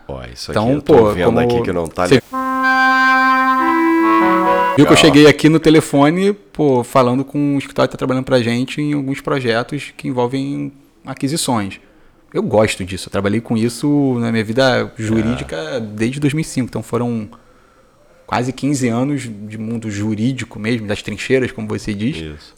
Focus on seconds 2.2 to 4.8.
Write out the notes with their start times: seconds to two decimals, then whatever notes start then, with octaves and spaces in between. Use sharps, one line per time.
2.33 C4
2.63 G5
3.61 E4
4.02 A3
4.21 F#3
4.46 B4 C#5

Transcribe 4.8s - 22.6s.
viu que eu cheguei aqui no telefone, pô, falando com o escritório que está trabalhando para gente em alguns projetos que envolvem aquisições. Eu gosto disso, eu trabalhei com isso na minha vida jurídica é. desde 2005, então foram quase 15 anos de mundo jurídico mesmo, das trincheiras, como você diz, isso.